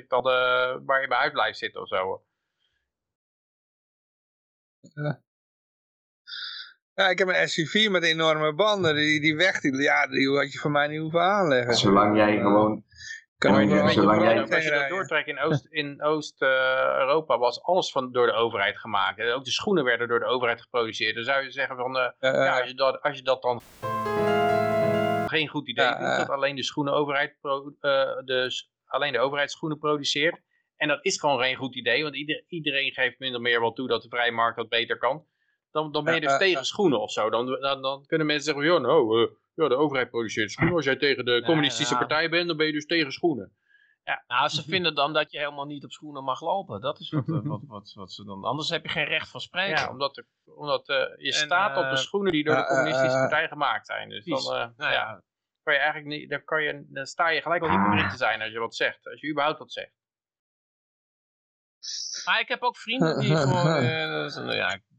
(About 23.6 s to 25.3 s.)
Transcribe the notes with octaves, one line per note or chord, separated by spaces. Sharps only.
A2 C5
G#4
E3 G#3 E5
F5
A2 E5
E5
E3 G#3
F5